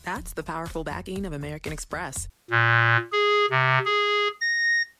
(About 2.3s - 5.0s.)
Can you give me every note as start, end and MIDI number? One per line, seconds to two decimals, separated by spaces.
2.51 2.97 46
3.12 3.46 68
3.50 3.79 48
3.85 4.28 68
4.41 4.82 94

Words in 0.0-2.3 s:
That's the powerful backing of American Express.